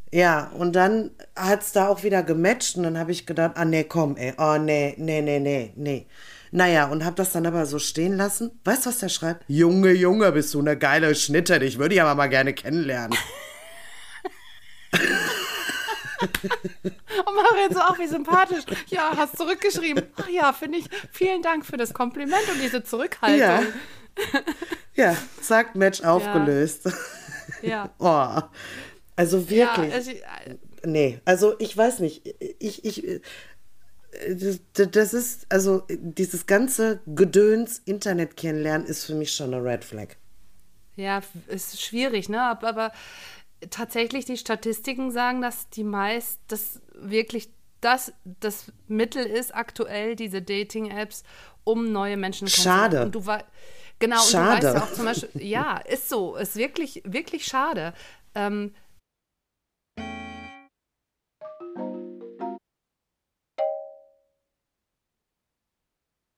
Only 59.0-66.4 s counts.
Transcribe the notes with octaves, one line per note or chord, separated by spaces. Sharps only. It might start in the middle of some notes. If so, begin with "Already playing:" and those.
E2 A3 C#4 G5
D#5 D6
F4
G3 B3 D#4 C5 D#5 A#5
F4
A#4
G#3 C4 F4 F#4 F5 A#5
C#5 D#5 G5